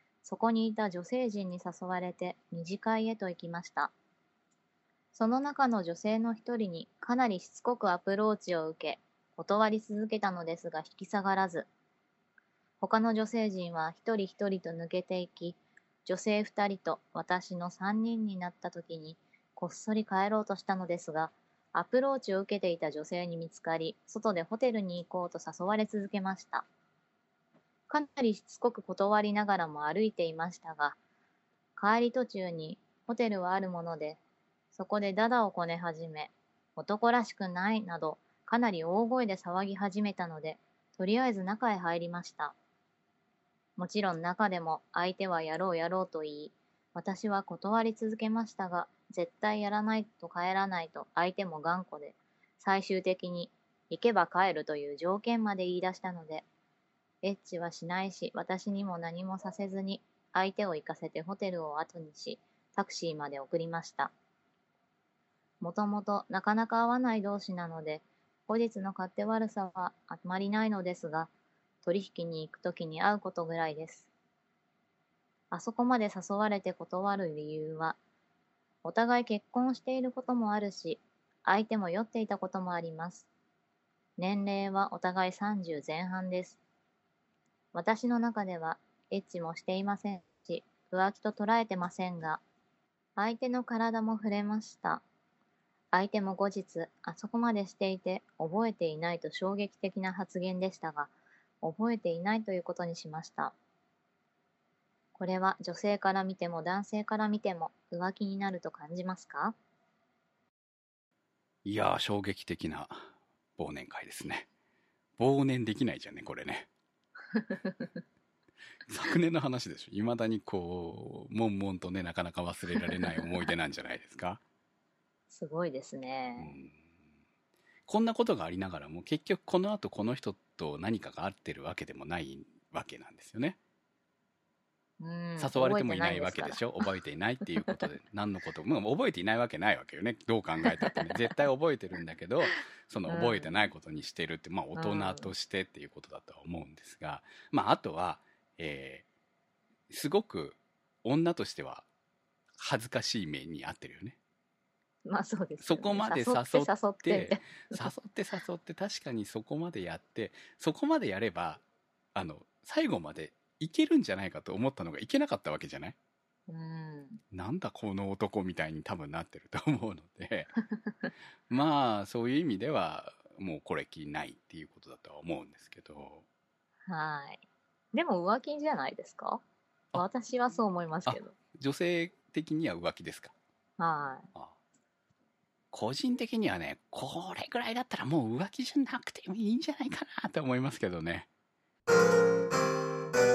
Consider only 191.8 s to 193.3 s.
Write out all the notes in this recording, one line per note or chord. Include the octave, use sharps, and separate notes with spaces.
A2 F3 G#3 C#4 A#4
B4
A#4
D#3 G3 C4 E4
B2 G3 B3 D4 B4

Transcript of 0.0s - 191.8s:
そこにいた女性陣に誘われて二次会へと行きました。その中の女性の一人にかなりしつこくアプローチを受け、断り続けたのですが引き下がらず、他の女性陣は一人一人と抜けていき、女性二人と私の三人になった時に、こっそり帰ろうとしたのですが、アプローチを受けていた女性に見つかり、外でホテルに行こうと誘われ続けました。かなりしつこく断りながらも歩いていましたが、帰り途中にホテルはあるもので、そこでダダをこね始め、男らしくないなど、かなり大声で騒ぎ始めたので、とりあえず中へ入りました。もちろん中でも相手はやろうやろうと言い、私は断り続けましたが、絶対やらないと帰らないと相手も頑固で、最終的に行けば帰るという条件まで言い出したので、エッチはしないし、私にも何もさせずに、相手を行かせてホテルを後にし、タクシーまで送りました。もともとなかなか会わない同士なので、後日の勝手悪さはあまりないのですが、取引に行くときに会うことぐらいです。あそこまで誘われて断る理由は、お互い結婚していることもあるし、相手も酔っていたこともあります。年齢はお互い30前半です。私の中では、エッチもしていませんし、浮気と捉えてませんが、相手の体も触れました。相手も後日、あそこまでしていて覚えていないと衝撃的な発言でしたが、覚えていないということにしました。これは女性から見ても男性から見ても浮気になると感じますか？いやー、衝撃的な忘年会ですね。忘年できないじゃんね、これね。昨年の話でしょ。未だにこう、悶々とね、なかなか忘れられない思い出なんじゃないですか？すごいですうね。んこんなことがありながらも、結局この後この人と何かが合ってるわけでもないわけなんですよね。うん、誘われてもいないわけでょ。しょ？覚えていないっていうことで。何のこと？もう覚えていないわけないわけよね。どう考えたってね。絶対覚えてるんだけどその覚えてないことにしてるって、まあ大人としてっていうことだとは思うんですが、まああとは、えーすごく女としては恥ずかしい面に合ってるよね。まあそうです、そこまで誘って誘ってで誘って誘って確かにそこまでやってそこまでやればあの最後までいけるんじゃないかと思ったのがいけなかったわけじゃない？うん。なんだこの男みたいに多分なってると思うのでまあそういう意味ではもうこれきないっていうことだとは思うんですけどはい。でも浮気じゃないですか？あ私はそう思いますけど。女性的には浮気ですか？はい。あ個人的にはねこれぐらいだったらもう浮気じゃなくてもいいんじゃないかなと思いますけどね